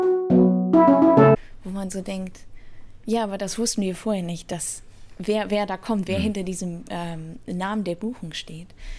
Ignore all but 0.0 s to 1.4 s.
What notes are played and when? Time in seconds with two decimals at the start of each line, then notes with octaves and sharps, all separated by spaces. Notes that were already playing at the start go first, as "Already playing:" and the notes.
Already playing: F#4
0.30 F#3 B3
0.73 E4
0.88 C#4
1.02 E4
1.17 C#3 A3 C#4 A4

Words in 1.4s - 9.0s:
wo man so denkt, ja, aber das wussten wir vorher nicht, dass wer, wer da kommt, wer mhm. hinter diesem ähm, Namen der Buchung steht.